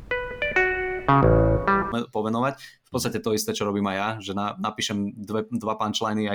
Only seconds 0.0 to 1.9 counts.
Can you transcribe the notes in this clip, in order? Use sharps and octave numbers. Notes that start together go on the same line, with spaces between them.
B4
D5
F#4
C#3
A1
G3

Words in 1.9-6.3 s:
povenovať. V podstate to isté, čo robím aj ja, že na, napíšem dve, dva punchliny a